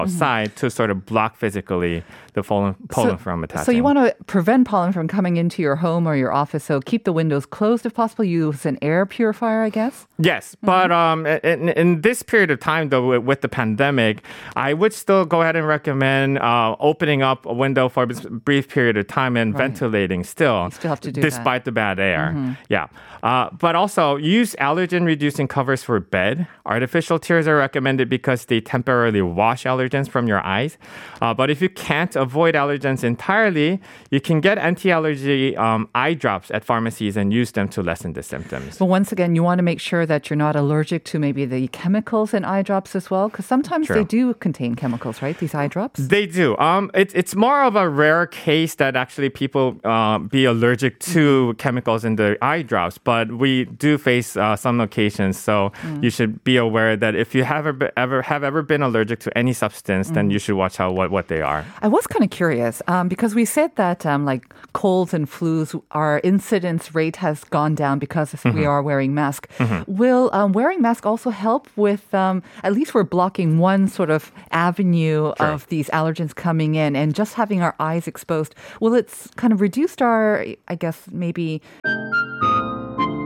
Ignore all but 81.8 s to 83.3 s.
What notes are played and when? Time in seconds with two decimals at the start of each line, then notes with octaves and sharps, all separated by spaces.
81.84 C3 D#3 A3 D#4 G6
82.12 F6
82.41 C2 A#2 A3 C4 D#6
82.98 D2 D3 F3 C6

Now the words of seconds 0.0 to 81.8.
outside mm-hmm. to sort of block physically the pollen, pollen so, from attaching. So, you want to prevent pollen from coming into your home or your office. So, keep the windows closed if possible. Use an air purifier, I guess. Yes, mm-hmm. but um, in, in, this period of time, though, with the pandemic, I would still go ahead and recommend uh, opening up a window for a brief period of time and right. ventilating still. You still have to do despite that. the bad air. Mm-hmm. Yeah, uh, but also use allergen reducing covers for bed. Artificial tears are recommended because they temporarily wash allergens from your eyes. Uh, but if you can't avoid allergens entirely, you can get anti-allergy um, eye drops at pharmacies and use them to lessen the symptoms. But once again, you want to make sure that you're not allergic to maybe the chemicals in eye drops as well, because sometimes True. they do contain chemicals, right? These eye drops. They do. Um, it's it's more of a rare case that actually people uh, be allergic to mm-hmm. chemicals in the eye drops, but we do face uh, some occasions. So mm. you should be aware that if you have ever, ever have ever been allergic to any substance, mm. then you should watch out what, what they are. I was kind of curious um, because we said that um, like colds and flus, our incidence rate has gone down because mm-hmm. we are wearing mask. Mm-hmm. Will um, wearing mask also help with um, at least we're blocking one sort of avenue sure. of these allergens coming in and just having our eyes exposed? Will it's kind of reduced our, I guess, maybe